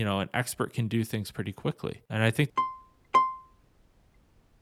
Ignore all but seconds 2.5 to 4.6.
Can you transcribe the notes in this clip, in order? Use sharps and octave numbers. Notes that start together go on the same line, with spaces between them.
C6
C6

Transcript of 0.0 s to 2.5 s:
know an expert can do things pretty quickly. And I think